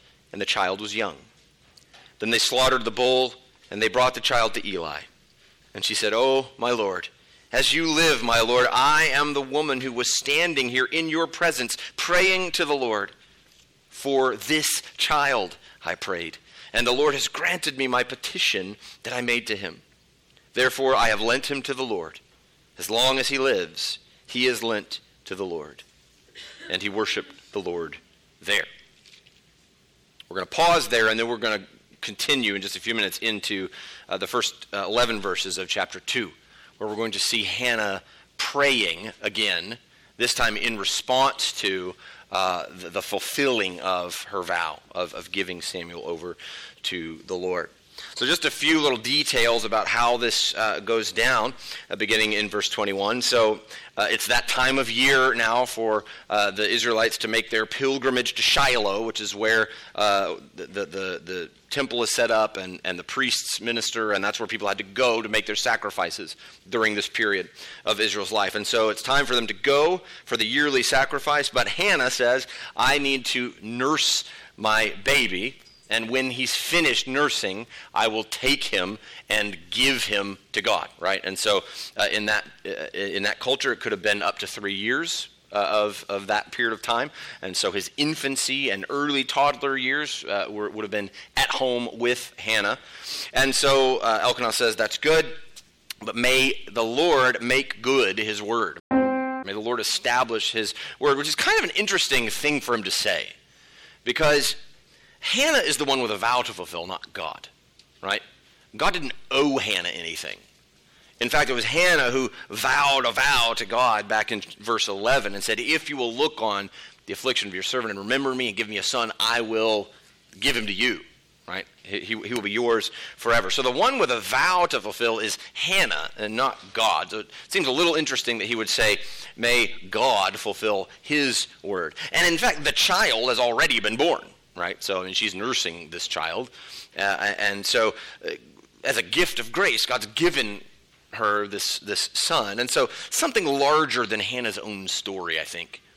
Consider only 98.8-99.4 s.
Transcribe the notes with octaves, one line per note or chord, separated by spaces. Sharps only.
C4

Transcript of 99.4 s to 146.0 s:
May the Lord establish his word, which is kind of an interesting thing for him to say. Because Hannah is the one with a vow to fulfill, not God, right? God didn't owe Hannah anything. In fact, it was Hannah who vowed a vow to God back in verse 11 and said, If you will look on the affliction of your servant and remember me and give me a son, I will give him to you. Right? He, he, will be yours forever. So the one with a vow to fulfill is Hannah and not God. So it seems a little interesting that he would say, May God fulfill his word. And in fact, the child has already been born right? So, I mean, she's nursing this child. Uh, and so, uh, as a gift of grace, God's given her this, this son. And so, something larger than Hannah's own story, I think,